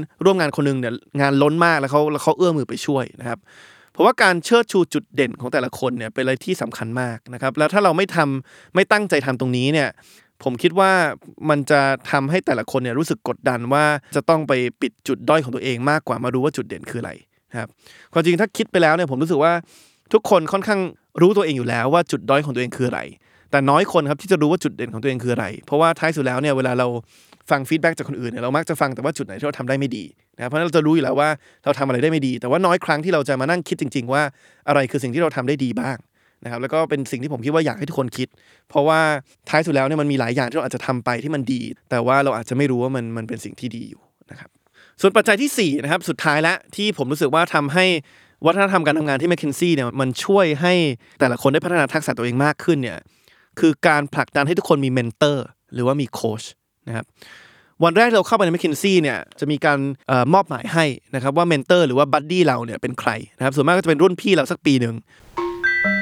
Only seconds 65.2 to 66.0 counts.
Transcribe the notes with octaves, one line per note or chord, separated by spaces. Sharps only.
F4 A#5
G6 B6
G3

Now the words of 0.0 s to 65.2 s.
ร่วมงานคนหนึงเนี่ยงานล้นมากแล้วเขาแล้วเขาเอื้อมมือไปช่วยนะครับเพราะว่าการเชิดชูจุดเด่นของแต่ละคนเนี่ยเป็นอะไรที่สำคัญมากนะครับ แล้วถ้าเราไม่ทำไม่ตั้งใจทำตรงนี้เนี่ยผมคิดว่ามันจะทำให้แต่ละคนเนี่ยรู้สึกกดดันว่าจะต้องไปปิดจุดด้อยของตัวเองมากกว่ามารู้ว่าจุดเด่นคืออะไรครับความจริงถ้าคิดไปแล้วเนี่ยผมรู้สึกว่าทุกคนค่อนข้างรู้ตัวเองอยู่แล้วว่าจุดด้อยของตัวเองคืออะไรแต่น้อยคนครับที่จะรู้ว่าจุดเด่นของตัวเองคืออะไร เพราะว่าท้ายสุดแล้วเนี่ยเวลาเราฟังฟีดแบ็กจากคนอื่นเนี่ยเรามักจะฟังแต่ว่าจุดไหนที่เราทำได้ไม่ดีนะครับเพราะนั้นเราจะรู้อยู่แล้วว่าเราทำอะไรได้ไม่ดี แต่ว่าน้อยครั้งที่เราจะมานั่งคิดจริง ๆ ว่าอะไรคือสิ่งที่เราทำได้ดีบ้างนะครับแล้วก็เป็นสิ่งที่ผมคิดว่าอยากให้ทุกคนคิดเพราะว่าท้ายสุดแล้วเนี่ยมันมีหลายอย่างที่เราอาจจะทำไปที่มันดี แต่ว่าเราอาจจะไม่รู้ว่ามันมันเป็นสิ่งที่ดีอยู่นะครับส่วนปัจจัยที่สี่นะครับสุดท้ายและที่ผมรู้สึกว่าทำให้ วัฒนธรรมการทำงานที่ m c k เคนซี่เนี่ยมันช่วยให้ แต่ละคนได้พัฒนาทักษะตัวเองมากขึ้นเนี่ย คือการผลักดันให้ทุกคนมี mentor หรือว่ามีโค้ช นะครับ วันแรกเราเข้าไปใน m c k เคนซี่เนี่ยจะมีการออมอบหมายให้นะครับว่า mentor หรือว่า buddy เราเนี่ยเป็นใครนะครับส่วนมากก็จะเป็นรุ่นพี่เราสักปีหนึ่ง